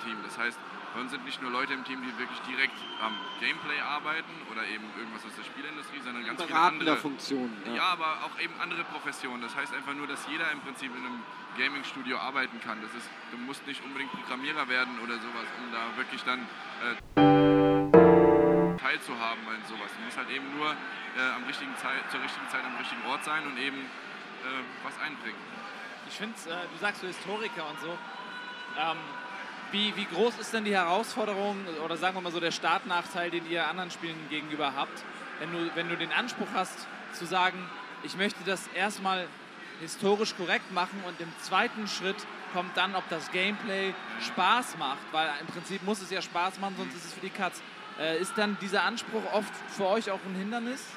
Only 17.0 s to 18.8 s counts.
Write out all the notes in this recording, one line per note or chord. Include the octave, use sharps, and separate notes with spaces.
G2 D3 G5
F2 D3 E4 F4 A#4